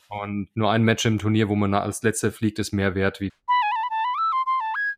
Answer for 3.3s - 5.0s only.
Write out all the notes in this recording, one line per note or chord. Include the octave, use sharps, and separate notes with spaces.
B5
G#5
B5
A5
B5
A5
B5
D6
E6
C6
C6
A5
G#6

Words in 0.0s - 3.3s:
Und nur ein Match im Turnier, wo man als letzter fliegt, ist mehr wert wie